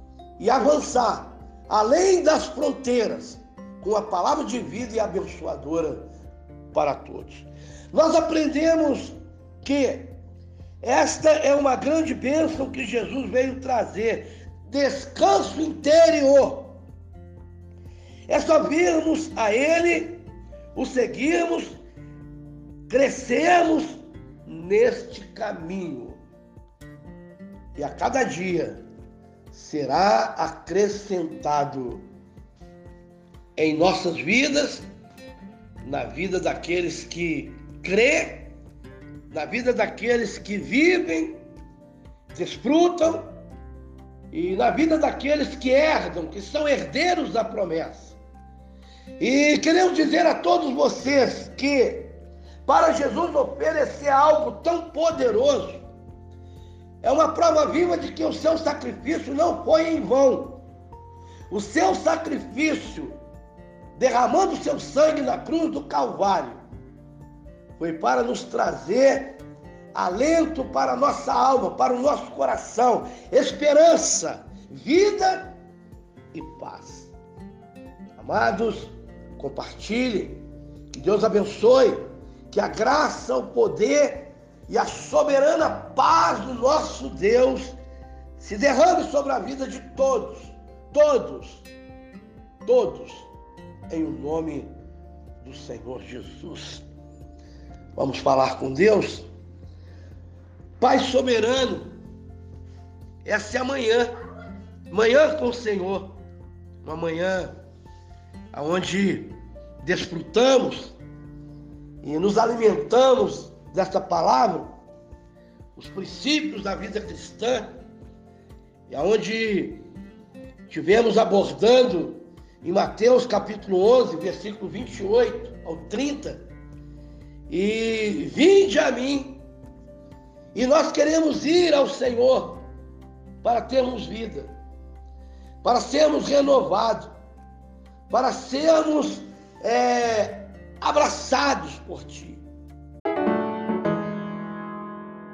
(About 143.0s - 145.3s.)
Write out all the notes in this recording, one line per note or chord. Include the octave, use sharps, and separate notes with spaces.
E4 G#4
D4 F#4
F#3 A3
F#3 A3
E3 G#3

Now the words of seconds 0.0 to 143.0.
e avançar além das fronteiras com a palavra de vida e abençoadora para todos. Nós aprendemos que esta é uma grande bênção que Jesus veio trazer, descanso interior. É só virmos a Ele, o seguirmos crescemos neste caminho. E a cada dia será acrescentado em nossas vidas, na vida daqueles que crê, na vida daqueles que vivem, desfrutam e na vida daqueles que herdam, que são herdeiros da promessa. E queremos dizer a todos vocês que para Jesus oferecer algo tão poderoso, é uma prova viva de que o seu sacrifício não foi em vão. O seu sacrifício, derramando seu sangue na cruz do Calvário, foi para nos trazer alento para a nossa alma, para o nosso coração, esperança, vida e paz. Amados, compartilhe, que Deus abençoe que a graça, o poder e a soberana paz do nosso Deus se derrame sobre a vida de todos, todos, todos, em o nome do Senhor Jesus. Vamos falar com Deus? Pai soberano, essa é a manhã, manhã com o Senhor, uma manhã onde desfrutamos e nos alimentamos desta palavra, os princípios da vida cristã, e aonde tivemos abordando em Mateus capítulo 11, versículo 28 ao 30, e vinde a mim, e nós queremos ir ao Senhor para termos vida, para sermos renovados, para sermos é, abraçados por ti.